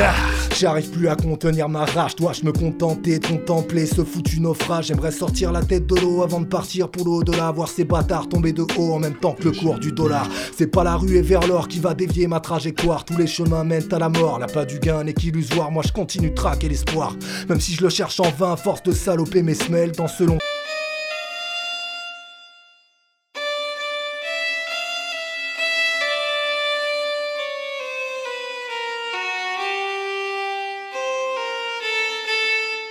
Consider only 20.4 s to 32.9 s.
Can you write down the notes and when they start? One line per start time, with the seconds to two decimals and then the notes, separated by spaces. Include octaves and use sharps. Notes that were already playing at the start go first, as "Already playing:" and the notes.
Already playing: D5
20.66 D#5
21.11 F5
23.34 D5
23.78 D5
24.23 E5
24.68 F5
25.13 E5
25.57 E5
26.01 D5
27.36 C#5
27.80 C5
28.25 B4
28.69 A#4
29.14 F#4
29.58 G4
30.92 C5
31.37 A#4
31.82 A4
32.26 A4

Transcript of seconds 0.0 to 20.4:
J'arrive plus à contenir ma rage, dois-je me contenter de contempler ce foutu naufrage J'aimerais sortir la tête de l'eau avant de partir pour l'au-delà, voir ces bâtards tomber de haut en même temps que le cours du dollar. C'est pas la rue et vers l'or qui va dévier ma trajectoire, tous les chemins mènent à la mort, là pas du gain n'est qu'illusoire, moi je continue de traquer l'espoir. Même si je le cherche en vain, force de saloper mes semelles dans ce long